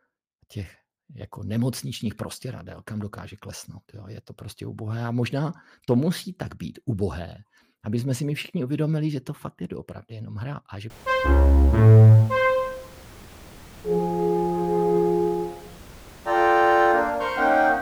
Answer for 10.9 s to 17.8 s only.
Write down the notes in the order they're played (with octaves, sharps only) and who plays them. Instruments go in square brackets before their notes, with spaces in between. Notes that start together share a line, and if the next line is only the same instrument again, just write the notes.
[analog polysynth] C5
C#2
A2
C5
[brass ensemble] F3 G#4
[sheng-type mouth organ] F4 A4 D5 G5 A#5
A#3 D4
A#4 C5 C#6 F6 G6
A#3 C#4 D#4 F#5 G5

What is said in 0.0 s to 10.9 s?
těch jako nemocničních prostěradel, kam dokáže klesnout. Jo. Je to prostě ubohé a možná to musí tak být ubohé, aby jsme si my všichni uvědomili, že to fakt je doopravdy jenom hra a že